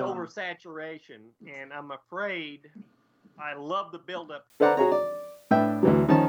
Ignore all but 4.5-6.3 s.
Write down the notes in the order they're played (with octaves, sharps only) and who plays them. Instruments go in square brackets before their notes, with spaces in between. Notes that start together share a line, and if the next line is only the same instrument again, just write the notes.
[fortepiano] A4 B4 C5 D5 F#5 A#5
F#4 G#4 C#5 A#5
D5
A2 D4 B4 E5 G5
D2 E3 F#3
D#3 F3 C#4 A5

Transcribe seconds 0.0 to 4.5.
um, oversaturation, and I'm afraid. I love the buildup